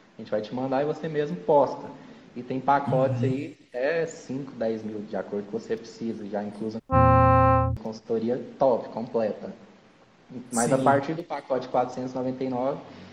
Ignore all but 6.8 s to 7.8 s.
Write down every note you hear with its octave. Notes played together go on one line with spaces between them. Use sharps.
E2 A#2 C4